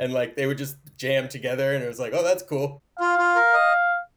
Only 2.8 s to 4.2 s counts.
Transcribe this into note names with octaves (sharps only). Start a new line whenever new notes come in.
F4 F5
F4
A#4
D#5